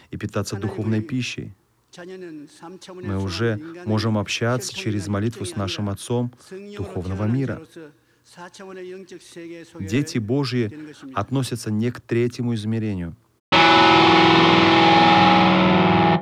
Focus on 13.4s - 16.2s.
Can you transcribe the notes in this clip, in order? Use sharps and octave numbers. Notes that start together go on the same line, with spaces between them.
E3 F#3